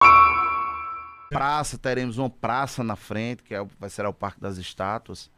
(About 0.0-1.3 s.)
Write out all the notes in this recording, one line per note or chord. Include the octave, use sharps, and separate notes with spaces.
C#6 E6 D7